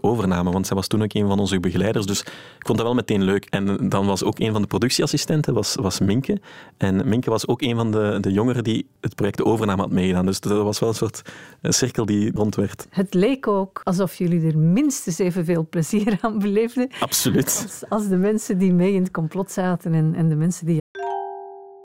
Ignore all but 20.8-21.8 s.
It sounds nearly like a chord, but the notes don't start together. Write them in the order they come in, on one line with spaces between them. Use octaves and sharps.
G4 F5 A#5 G#5 G5